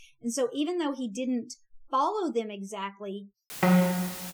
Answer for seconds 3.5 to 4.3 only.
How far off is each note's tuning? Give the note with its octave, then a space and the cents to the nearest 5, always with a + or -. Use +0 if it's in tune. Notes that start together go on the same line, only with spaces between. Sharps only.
F#3 -40